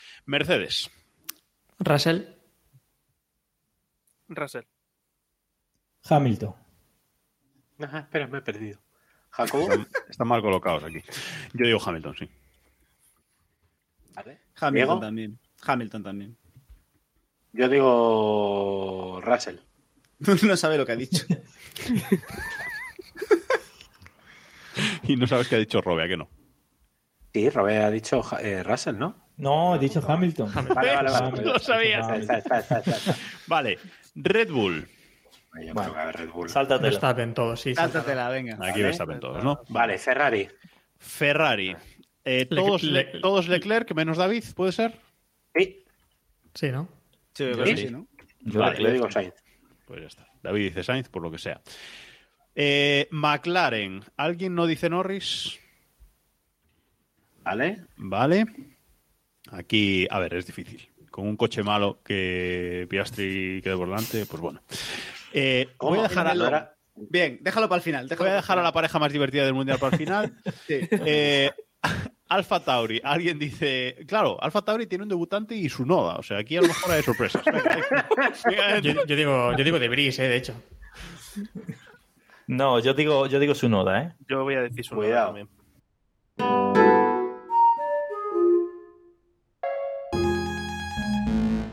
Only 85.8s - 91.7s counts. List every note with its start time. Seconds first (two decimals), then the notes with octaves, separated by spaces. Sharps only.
86.39 G2 B3
86.75 E4 F#4 A4 B4
87.50 A#5
87.78 D5
88.10 G#4
88.33 F4
89.63 C#5 E5 F5
90.13 E2 C3 G#3 F4 G#4 G#5
90.96 B1 G#3
91.27 A1 A3 A#3